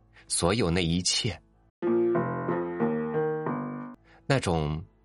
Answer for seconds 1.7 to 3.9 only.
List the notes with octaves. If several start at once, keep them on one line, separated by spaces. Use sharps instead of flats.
A#2 F3
F1
F2 F3
D#2 A#3
D#3
G1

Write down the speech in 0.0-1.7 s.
所有那一切，